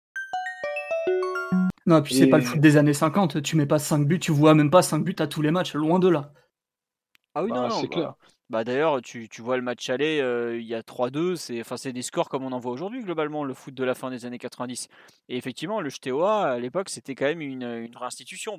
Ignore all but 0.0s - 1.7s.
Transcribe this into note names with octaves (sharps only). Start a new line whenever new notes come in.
G6
F#5
A#6
D5
E7
E5
F#4
C#6
F6
F#3